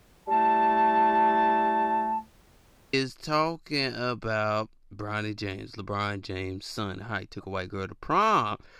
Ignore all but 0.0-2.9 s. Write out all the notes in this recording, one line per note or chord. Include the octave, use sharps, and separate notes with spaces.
G3 A3 E4 A5